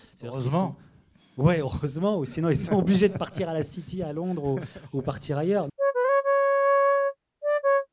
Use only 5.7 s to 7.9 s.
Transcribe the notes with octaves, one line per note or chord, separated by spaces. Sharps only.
C#5
B4
C5
C#5
C#5
D5
C#5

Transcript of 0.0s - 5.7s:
Heureusement. Ouais, heureusement, ou sinon ils sont obligés de partir à la City, à Londres ou, ou partir ailleurs.